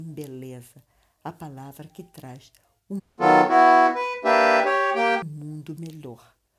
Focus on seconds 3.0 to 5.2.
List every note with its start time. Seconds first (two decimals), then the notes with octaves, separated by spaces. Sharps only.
3.20 D#3 F#3 B3 F4 A4
3.49 B3 E4 F#4
3.95 B4
4.25 A#3 D4 G4 B4 E5
4.65 G4 C#5
4.96 A#3 G4 G5